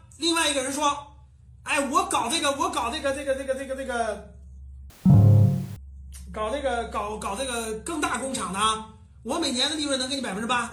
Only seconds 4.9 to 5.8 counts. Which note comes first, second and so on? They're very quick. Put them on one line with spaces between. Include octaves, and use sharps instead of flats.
F#3 C#3 G#2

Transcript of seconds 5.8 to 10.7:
搞这个，搞搞这个更大工厂的，我每年的利润能给你百分之八。